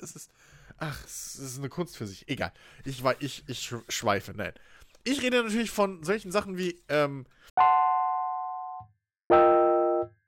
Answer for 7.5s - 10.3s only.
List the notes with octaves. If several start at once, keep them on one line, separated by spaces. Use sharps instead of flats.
F#5 A5 C6
F4 A#4 D#5 G5 E6